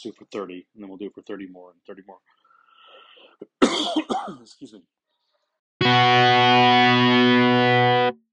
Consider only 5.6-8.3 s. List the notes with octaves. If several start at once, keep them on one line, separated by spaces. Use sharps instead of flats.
B3 F#4